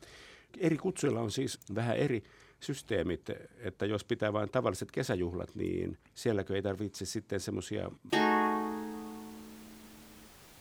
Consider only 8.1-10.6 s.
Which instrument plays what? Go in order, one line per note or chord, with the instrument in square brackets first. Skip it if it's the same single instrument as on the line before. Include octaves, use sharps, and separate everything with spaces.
[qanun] A3 D#4 F#4 G#4